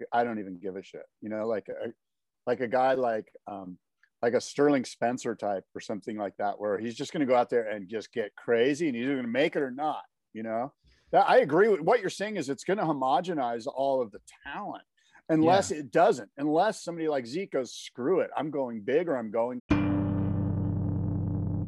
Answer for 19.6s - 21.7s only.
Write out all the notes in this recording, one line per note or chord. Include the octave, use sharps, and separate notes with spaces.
E1 G2 D4